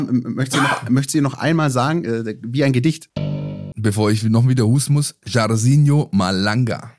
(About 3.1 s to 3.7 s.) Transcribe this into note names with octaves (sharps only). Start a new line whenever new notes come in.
G1